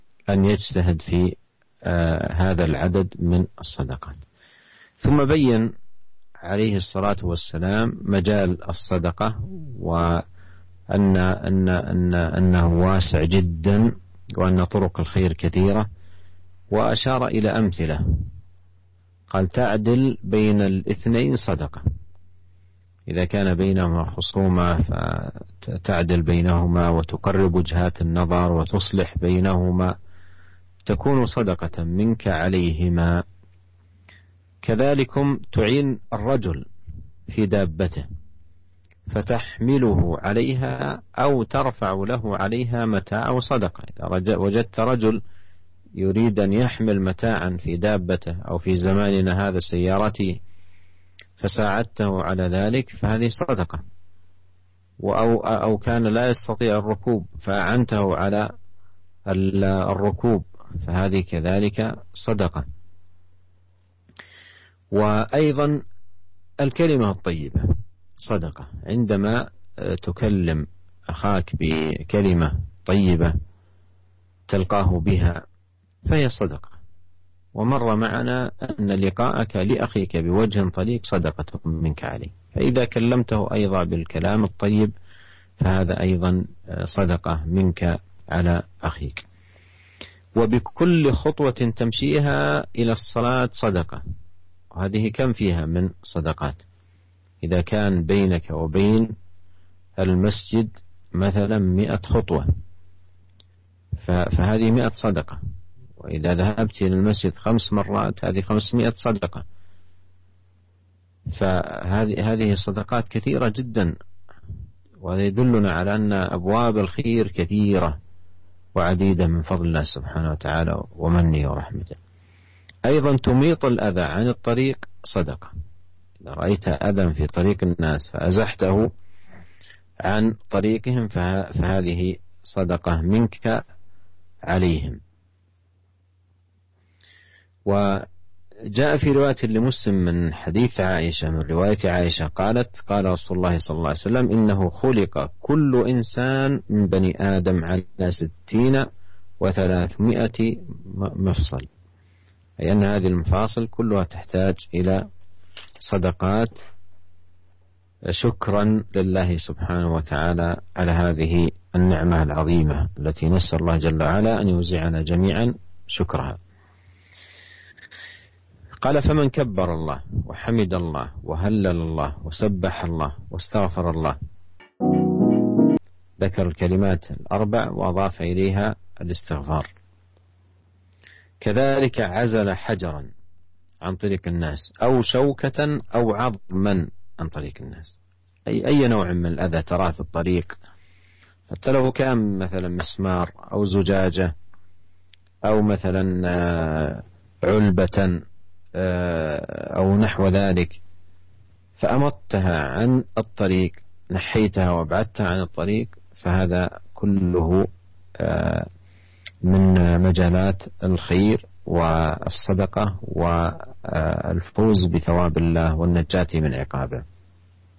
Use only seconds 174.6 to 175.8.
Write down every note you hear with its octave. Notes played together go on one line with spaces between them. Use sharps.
F#2 D#3 F#3 B3
A#2 G#3 B3 D#4
C#3 E3 A#3 D#4